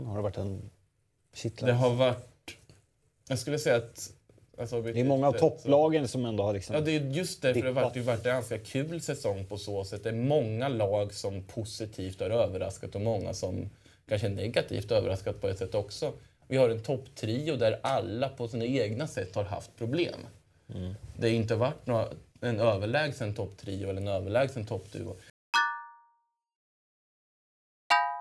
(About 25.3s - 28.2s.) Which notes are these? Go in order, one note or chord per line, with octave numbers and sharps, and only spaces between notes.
A#5 D6 F#6 G#6 A6
F5 G#5 B5 D#6 G6 A#6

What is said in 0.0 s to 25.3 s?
Har det varit en kittlande? Det har varit... Jag skulle säga att... Alltså, Det är många av topplagen som ändå har liksom... Ja, det är just därför det har varit, det har varit en ganska kul säsong på så sätt. Det är många lag som positivt har överraskat och många som kanske negativt överraskat på ett sätt också. Vi har en topptrio där alla på sina egna sätt har haft problem. Det har inte varit några, en överlägsen topptrio eller en överlägsen toppduo.